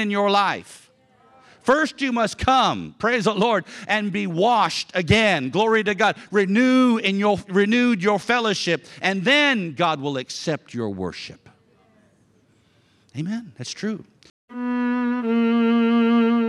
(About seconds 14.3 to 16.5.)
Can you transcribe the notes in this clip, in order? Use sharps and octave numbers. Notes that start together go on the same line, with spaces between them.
B3
A#3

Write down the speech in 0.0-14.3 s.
in your life. First, you must come, praise the Lord, and be washed again. Glory to God. Renew in your renewed your fellowship, and then God will accept your worship. Amen. That's true.